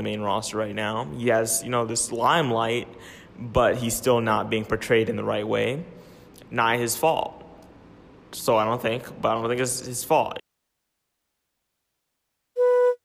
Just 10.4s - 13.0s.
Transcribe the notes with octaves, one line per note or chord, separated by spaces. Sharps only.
B4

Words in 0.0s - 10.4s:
the main roster right now. He has you know this limelight, but he's still not being portrayed in the right way. Not his fault. So I don't think, but I don't think it's his fault.